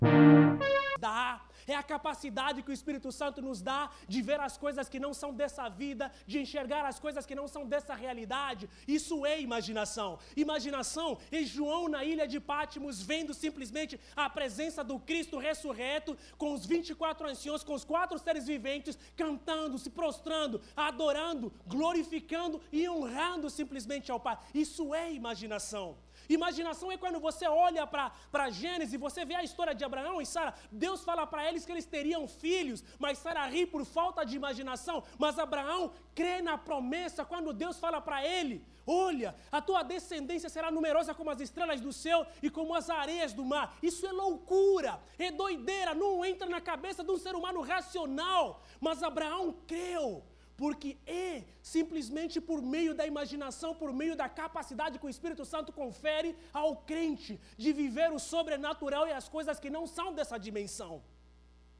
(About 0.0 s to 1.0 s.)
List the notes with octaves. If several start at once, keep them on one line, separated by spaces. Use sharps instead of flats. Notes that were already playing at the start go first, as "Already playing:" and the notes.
A#2 D#3 D4
C#5